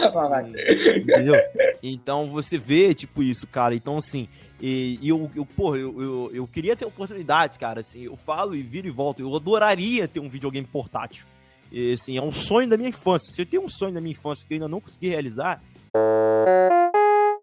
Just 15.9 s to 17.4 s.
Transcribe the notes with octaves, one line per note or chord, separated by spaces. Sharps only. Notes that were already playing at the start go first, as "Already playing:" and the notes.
A2
F#3
F4
G#4